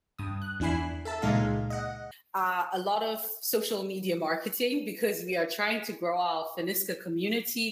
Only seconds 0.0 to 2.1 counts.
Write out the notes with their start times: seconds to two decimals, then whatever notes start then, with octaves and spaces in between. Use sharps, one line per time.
0.19 G2 D#6
0.42 F#6
0.60 E2 D4 E4 G#5 B5 C7
1.05 A4 E5 A5
1.22 C#2 A#2 G#3 D#4 E5 F5
1.70 D#5 F#5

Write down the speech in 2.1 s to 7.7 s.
uh, a lot of social media marketing, because we are trying to grow our Finisca community.